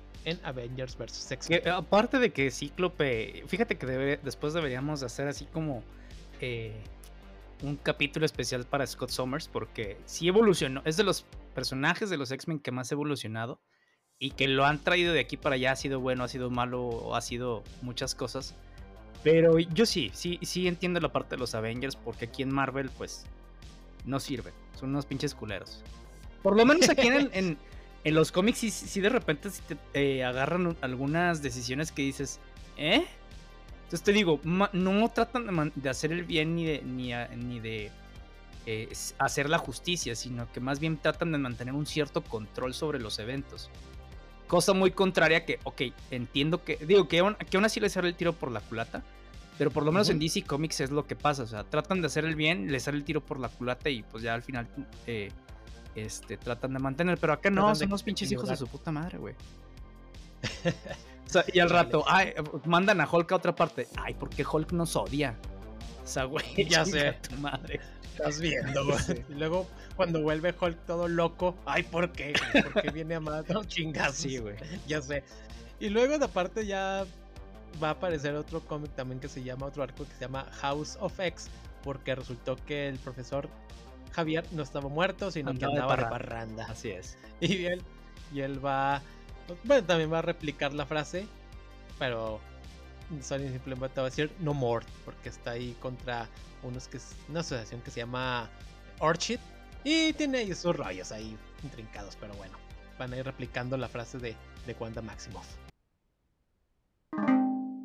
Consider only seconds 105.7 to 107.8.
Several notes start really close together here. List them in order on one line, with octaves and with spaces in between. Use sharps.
D#4 G#3 D4 C4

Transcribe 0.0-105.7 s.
en Avengers vs. X-Men. Aparte de que Cíclope, fíjate que después deberíamos hacer así como eh, un capítulo especial para Scott Summers porque sí evolucionó, es de los personajes de los X-Men que más ha evolucionado y que lo han traído de aquí para allá, ha sido bueno, ha sido malo, ha sido muchas cosas. Pero yo sí, sí, sí entiendo la parte de los Avengers porque aquí en Marvel pues no sirven, son unos pinches culeros. Por lo menos aquí en, en los cómics sí, de repente te, eh, agarran algunas decisiones que dices, ¿eh? Entonces te digo, no tratan de, hacer el bien ni de, ni, ni de eh, hacer la justicia, sino que más bien tratan de mantener un cierto control sobre los eventos. Cosa muy contraria que, ok, entiendo que, digo, que aún, que aún así les sale el tiro por la culata, pero por lo menos en DC Comics es lo que pasa, o sea, tratan de hacer el bien, les sale el tiro por la culata y pues ya al final eh, este, tratan de mantener, pero acá no, son los pinches hijos de su puta madre, güey. o sea, y al rato, ay, mandan a Hulk a otra parte. Ay, ¿por qué Hulk nos odia? O sea, güey, ya sé. Tu madre. Estás viendo, güey. Y luego, cuando vuelve Hulk todo loco, ay, ¿por qué? ¿Por qué viene a matar chingazos? Sí, güey. Ya sé. Y luego, de aparte, ya va a aparecer otro cómic también que se llama, otro arco que se llama House of X, porque resultó que el profesor Javier no estaba muerto, sino que andaba de parranda. Así es. Y él, y él va. Bueno, también va a replicar la frase, pero Sony simplemente va a decir no more, porque está ahí contra unos que es una asociación que se llama Orchid. Y tiene ahí sus rollos ahí intrincados, pero bueno, van a ir replicando la frase de, de Wanda Maximoff.